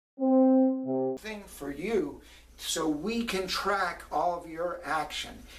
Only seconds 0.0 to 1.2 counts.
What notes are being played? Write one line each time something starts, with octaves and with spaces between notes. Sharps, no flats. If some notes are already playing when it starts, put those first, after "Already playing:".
C4
C3